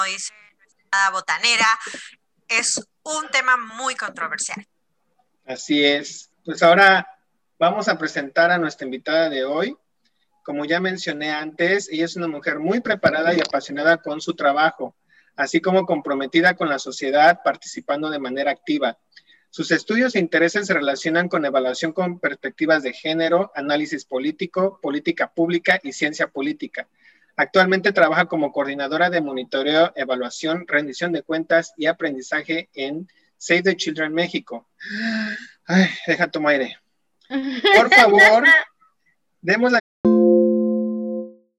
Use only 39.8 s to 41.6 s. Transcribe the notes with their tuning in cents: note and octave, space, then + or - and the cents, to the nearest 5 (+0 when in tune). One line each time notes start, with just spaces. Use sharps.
A3 +0 F4 +0 C5 -15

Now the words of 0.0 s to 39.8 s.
dice nuestra botanera, es un tema muy controversial. Así es. Pues ahora vamos a presentar a nuestra invitada de hoy. Como ya mencioné antes, ella es una mujer muy preparada y apasionada con su trabajo, así como comprometida con la sociedad, participando de manera activa. Sus estudios e intereses se relacionan con evaluación con perspectivas de género, análisis político, política pública y ciencia política. Actualmente trabaja como coordinadora de monitoreo, evaluación, rendición de cuentas y aprendizaje en Save the Children México. Ay, deja tu aire. Por favor, demos la